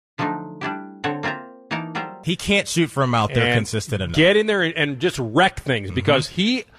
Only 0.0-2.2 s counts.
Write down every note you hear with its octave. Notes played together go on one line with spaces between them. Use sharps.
D3 F3 F#3 A3 D4 D#4
G3 D4 E4 G4
D3 C4 A4 C#5 F#5
A#3 C4 F4 E5 A#5
E3 A#3 D#4 A#4 A5 A#5
F#3 G3 F4 C5 E5 A#5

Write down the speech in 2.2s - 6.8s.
He can't shoot from out there and consistent enough. Get in there and, and just wreck things Mm-hmm. because he